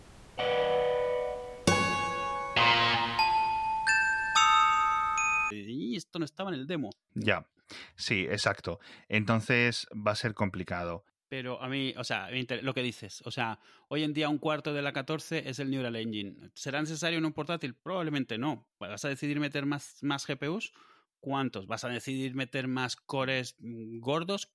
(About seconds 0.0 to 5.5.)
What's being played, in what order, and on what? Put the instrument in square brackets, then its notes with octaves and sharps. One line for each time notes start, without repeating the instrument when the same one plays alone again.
[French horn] B4 [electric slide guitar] D5 D#5 F#5
[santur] B4 G#5 [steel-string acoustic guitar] C#5
[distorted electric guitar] A#2 [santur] A#5 C6 D#6
[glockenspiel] A5
G6 A6 E7
A5 D#6 E6 C#7 F7
D#7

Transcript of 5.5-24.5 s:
Y esto no estaba en el demo. Ya, sí, exacto. Entonces va a ser complicado. Pero a mí, o sea, lo que dices, o sea, hoy en día un cuarto de la 14 es el Neural Engine. ¿Será necesario en un portátil? Probablemente no. ¿Vas a decidir meter más, más GPUs? ¿Cuántos? ¿Vas a decidir meter más cores mm, gordos?